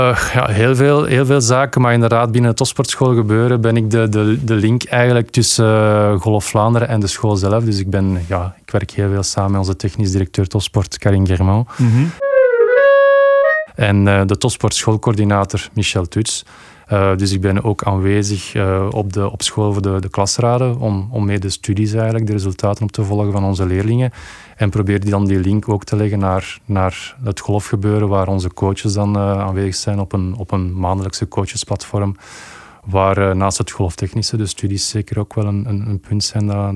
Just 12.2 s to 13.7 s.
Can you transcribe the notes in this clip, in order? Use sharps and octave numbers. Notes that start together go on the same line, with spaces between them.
C#5
C5
B4
A#4
G#4
B4
C#5
D#5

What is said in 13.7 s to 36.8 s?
en uh, de topsportschoolcoördinator Michel Tuts. Dus ik ben ook aanwezig op, de, op school voor de, de klasraden om, om mee de studies eigenlijk, de resultaten op te volgen van onze leerlingen. En probeer die dan die link ook te leggen naar, naar het golfgebeuren, waar onze coaches dan uh, aanwezig zijn op een, op een maandelijkse coachesplatform. Waar naast het golftechnische de studies zeker ook wel een, een, een punt zijn dat,